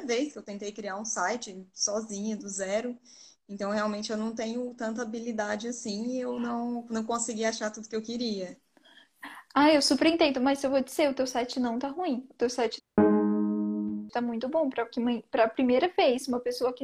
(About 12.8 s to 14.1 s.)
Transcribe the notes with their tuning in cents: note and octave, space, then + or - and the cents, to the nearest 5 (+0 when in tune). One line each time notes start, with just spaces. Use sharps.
G#3 +20 D#4 +0